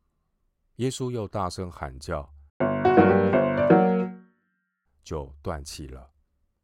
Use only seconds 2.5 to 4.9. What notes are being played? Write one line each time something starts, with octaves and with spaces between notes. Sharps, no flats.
G1
F#4
G2 F#3 A#3 F#4
G4
G1 C5
D5
F#3 A#3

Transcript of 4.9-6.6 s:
就断气了。